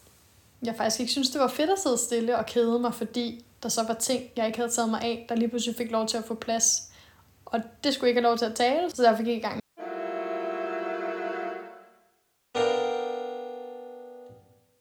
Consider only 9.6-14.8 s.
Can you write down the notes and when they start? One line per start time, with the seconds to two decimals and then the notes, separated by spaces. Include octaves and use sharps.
9.78 F#3 G3 A3 A#3 E4 F4
12.55 B3 D4 A4 A#4 F5 G5